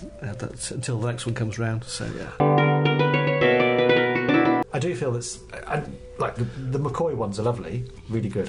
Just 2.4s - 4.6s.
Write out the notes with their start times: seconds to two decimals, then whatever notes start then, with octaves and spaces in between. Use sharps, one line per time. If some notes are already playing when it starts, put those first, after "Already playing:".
Already playing: D3 G3 B3
2.58 A#4
2.85 A#4
2.99 B4
3.14 C#5
3.27 C#5
3.41 B2 A#3 E5
3.60 D5
3.78 B4
3.89 B4
3.96 A#4
4.15 F#4
4.29 D4
4.34 E4
4.45 E4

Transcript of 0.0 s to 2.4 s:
Uh, that's until the next one comes round. So yeah.